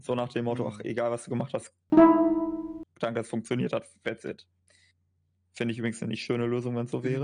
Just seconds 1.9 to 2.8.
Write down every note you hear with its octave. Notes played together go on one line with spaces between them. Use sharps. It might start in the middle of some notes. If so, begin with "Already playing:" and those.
D#4
E4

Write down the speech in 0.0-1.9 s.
So nach dem Motto, Mhm. ach, egal was du gemacht hast,